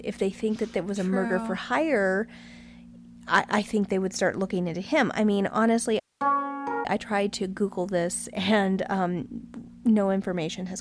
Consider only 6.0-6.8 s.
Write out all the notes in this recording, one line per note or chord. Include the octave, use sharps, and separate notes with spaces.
C#4
A#4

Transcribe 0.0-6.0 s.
If they think that there was a murder for hire, I, I think they would start looking into him. I mean, honestly,